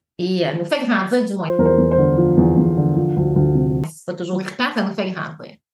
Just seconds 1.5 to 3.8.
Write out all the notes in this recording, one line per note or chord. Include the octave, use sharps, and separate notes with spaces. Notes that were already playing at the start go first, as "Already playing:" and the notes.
Already playing: F3 C5
E2 A#4
C5
E2
C5
D3
F3
E2
E2
D3
F3
D2
D2
C3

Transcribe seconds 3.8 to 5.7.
C'est pas toujours oui. ça nous fait grandir.